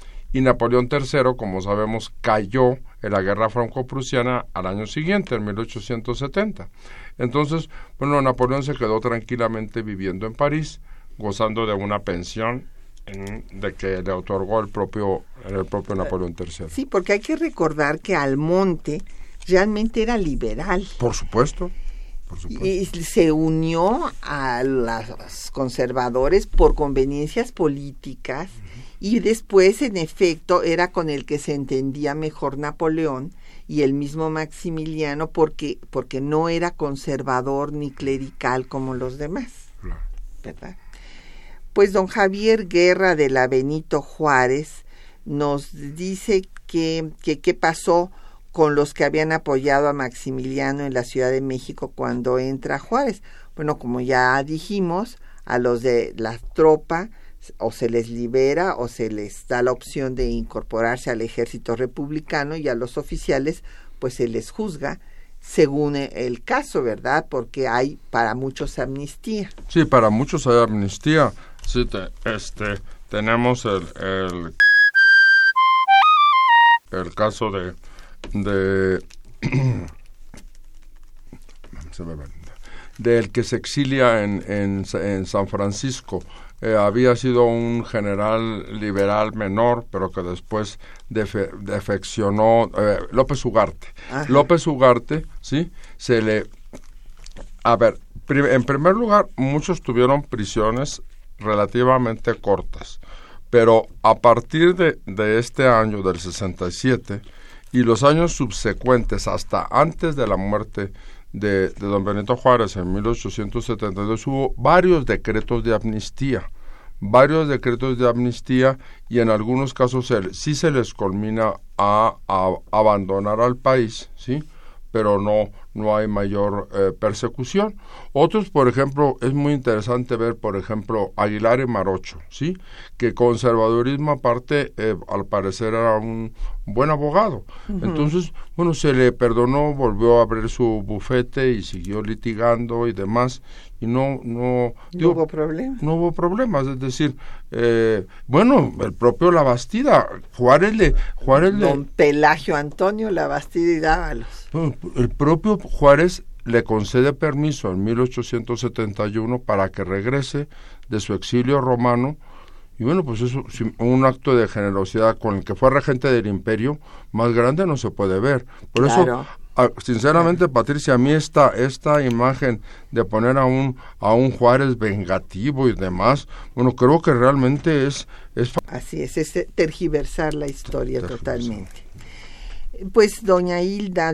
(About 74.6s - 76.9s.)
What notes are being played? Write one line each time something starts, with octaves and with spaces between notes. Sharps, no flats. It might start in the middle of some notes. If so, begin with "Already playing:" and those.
Already playing: G#6
G6
C6
G5
D#6
D6
C6
A#5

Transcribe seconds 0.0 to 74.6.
y Napoleón III, como sabemos, cayó en la guerra franco-prusiana al año siguiente, en 1870. Entonces, bueno, Napoleón se quedó tranquilamente viviendo en París, gozando de una pensión de que le otorgó el propio, el propio Napoleón III. Sí, porque hay que recordar que Almonte realmente era liberal. Por supuesto. Y se unió a los conservadores por conveniencias políticas y después, en efecto, era con el que se entendía mejor Napoleón y el mismo Maximiliano porque, porque no era conservador ni clerical como los demás. ¿Verdad? Pues don Javier Guerra de la Benito Juárez nos dice que qué pasó con los que habían apoyado a Maximiliano en la Ciudad de México cuando entra Juárez. Bueno, como ya dijimos, a los de la tropa o se les libera o se les da la opción de incorporarse al ejército republicano y a los oficiales pues se les juzga según el caso, ¿verdad? Porque hay para muchos amnistía. Sí, para muchos hay amnistía. Sí, este, tenemos el, el,